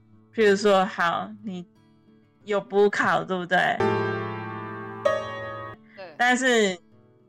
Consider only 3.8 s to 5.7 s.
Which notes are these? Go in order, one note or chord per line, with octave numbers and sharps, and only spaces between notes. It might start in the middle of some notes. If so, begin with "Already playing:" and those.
Already playing: A2 F3 G#3 G4 A4
C#5 D#5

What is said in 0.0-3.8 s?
譬如说好，你有补考对不对？